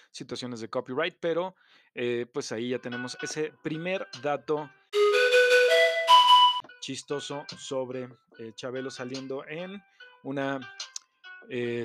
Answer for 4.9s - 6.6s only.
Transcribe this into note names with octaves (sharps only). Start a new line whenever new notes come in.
G#4
B4
B4
B4
E5
B5
B5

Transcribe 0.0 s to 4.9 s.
situaciones de copyright, pero eh, pues ahí ya tenemos ese primer dato